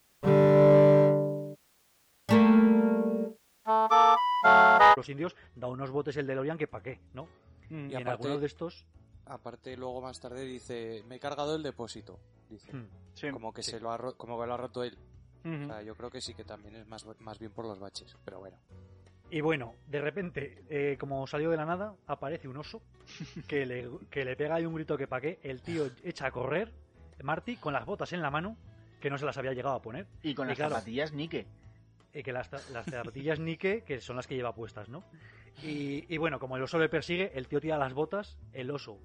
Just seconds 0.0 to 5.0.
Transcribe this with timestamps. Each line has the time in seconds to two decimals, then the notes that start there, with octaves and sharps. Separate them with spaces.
0.24 D3 G3
2.29 G3 A3 A#3
3.67 A3
3.91 A#3 A4 D6
4.16 B5
4.44 F#3 A3 F5
4.79 G#4 B4 D#5 A#5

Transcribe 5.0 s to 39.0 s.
los indios, da unos botes el DeLorean que pa' qué, ¿no? Mm. Y, Y en aparte- algunos de estos... Aparte luego más tarde dice, me he cargado el depósito, dice. Sí. Como que Sí. se lo ha como que lo ha roto él. Ujú. O sea, yo creo que sí que también es más, más bien por los baches, pero bueno. Y bueno, de repente, eh, como salió de la nada, aparece un oso que le, que le pega ahí un grito que pa' qué. El tío echa a correr, Marty, con las botas en la mano, que no se las había llegado a poner. Y con Y las claro. zapatillas Nike. Que las, las zapatillas Nike, que son las que lleva puestas, ¿no? Y, y bueno, como el oso le persigue, el tío tira las botas, el oso